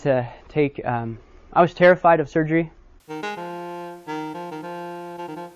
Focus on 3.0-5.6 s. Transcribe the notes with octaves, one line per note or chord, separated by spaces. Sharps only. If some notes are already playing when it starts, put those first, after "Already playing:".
D#3
G#3
F3
D#3
F3
D#3
F3
F3
D#3
F3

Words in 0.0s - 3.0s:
to take. Um, I was terrified of surgery